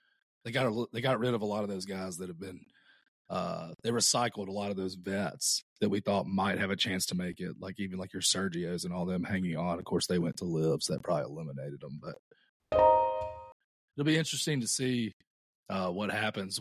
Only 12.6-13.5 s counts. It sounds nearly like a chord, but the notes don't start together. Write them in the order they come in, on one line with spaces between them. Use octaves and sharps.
D#5 C5 A#5